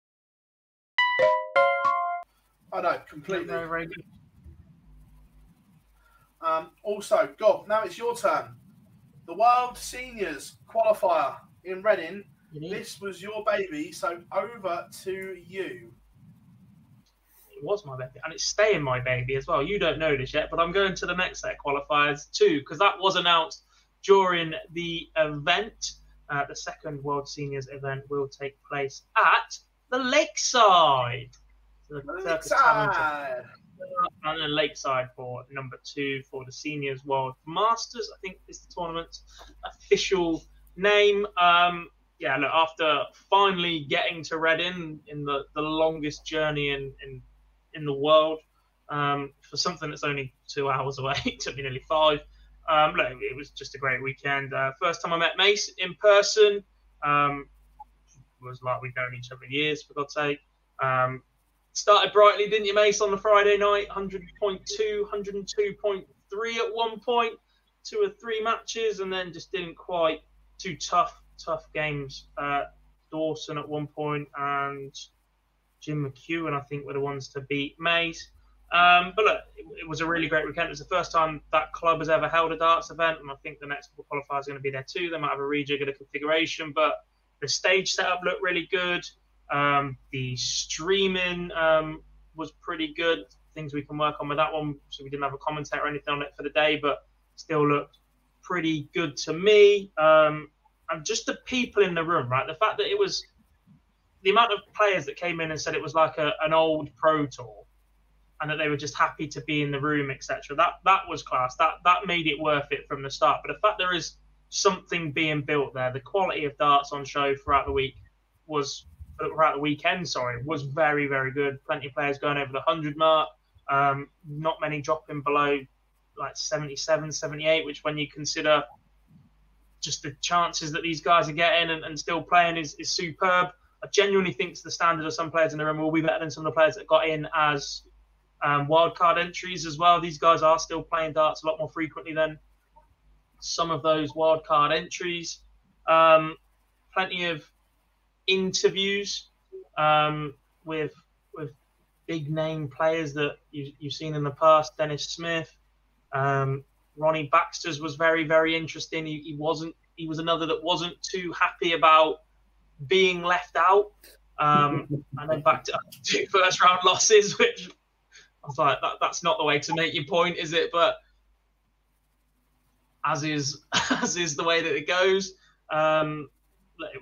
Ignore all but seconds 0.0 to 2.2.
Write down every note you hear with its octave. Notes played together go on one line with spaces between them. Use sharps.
B5
C5 D#5
C#5 F5 C6
C#6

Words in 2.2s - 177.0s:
I know completely. very, very good. Um, also, Gob, now it's your turn. The World Seniors qualifier in Reading. This was your baby, so over to you. It was my baby, and it's staying my baby as well. You don't know this yet, but I'm going to the next set of qualifiers too, because that was announced during the event. Uh, the second World Seniors event will take place at the Lakeside. The Lakeside. and then Lakeside for number two for the Seniors World Masters. I think is the tournament's official name. Um, yeah, look, after finally getting to Reading in the, the longest journey in, in in the world um, for something that's only two hours away, it took me nearly five. Um, look, it was just a great weekend. Uh, first time I met Mace in person. Um, was like we'd known each other years, for God's sake. Um, started brightly, didn't you, Mace, on the Friday night? 100.2, 102.3 at one point, two or three matches, and then just didn't quite. Two tough, tough games. Uh, Dawson at one point and Jim McEwen, I think, were the ones to beat Mace. Um, but look, it, it was a really great weekend. It was the first time that club has ever held a darts event, and I think the next couple qualifiers are going to be there too. They might have a rejig of the configuration, but the stage setup looked really good. Um, the streaming um, was pretty good. Things we can work on with that one. So we didn't have a commentator or anything on it for the day, but still looked pretty good to me. Um, and just the people in the room, right? The fact that it was the amount of players that came in and said it was like a, an old pro tour and that they were just happy to be in the room, etc. That that was class. That that made it worth it from the start. But the fact there is something being built there, the quality of darts on show throughout the week was throughout the weekend, sorry, was very very good. Plenty of players going over the hundred mark. Um, not many dropping below like 77, 78, which when you consider just the chances that these guys are getting and, and still playing is, is superb. I genuinely think the standard of some players in the room will be better than some of the players that got in as um, wildcard entries as well. These guys are still playing darts a lot more frequently than some of those wildcard entries. Um, plenty of interviews um, with with big name players that you, you've seen in the past. Dennis Smith, um, Ronnie Baxter's was very very interesting. He, he wasn't he was another that wasn't too happy about being left out. Um, and then back to two first round losses, which I was like, that, that's not the way to make your point, is it? But as is as is the way that it goes. Um, it